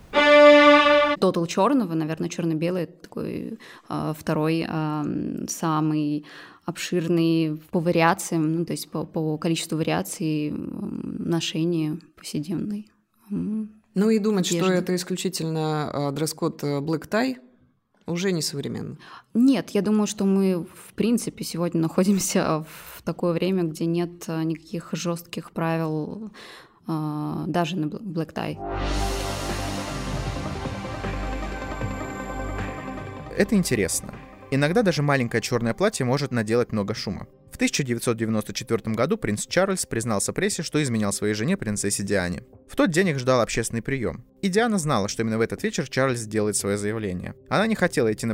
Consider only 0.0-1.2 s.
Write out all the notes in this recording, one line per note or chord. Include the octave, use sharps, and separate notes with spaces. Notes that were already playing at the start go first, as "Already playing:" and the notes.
D4 D5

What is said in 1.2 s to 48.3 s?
тотал черного, наверное, черно-белый такой э, второй э, самый обширный по вариациям, ну, то есть по, по количеству вариаций э, ношения повседневной. Ну и думать, одежды. что это исключительно дресс-код black tie, уже не современно. Нет, я думаю, что мы, в принципе, сегодня находимся в такое время, где нет э, никаких жестких правил э, даже на black tie. Это интересно. Иногда даже маленькое черное платье может наделать много шума. В 1994 году принц Чарльз признался прессе, что изменял своей жене принцессе Диане. В тот день их ждал общественный прием. И Диана знала, что именно в этот вечер Чарльз сделает свое заявление. Она не хотела идти на